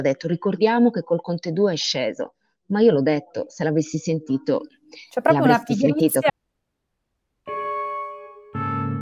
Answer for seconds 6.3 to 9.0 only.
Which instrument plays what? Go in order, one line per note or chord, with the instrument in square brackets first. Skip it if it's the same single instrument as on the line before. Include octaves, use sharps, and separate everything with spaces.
[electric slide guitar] G#4 D5 [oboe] C#6
[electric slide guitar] G#2 C#3 A#3 [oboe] A4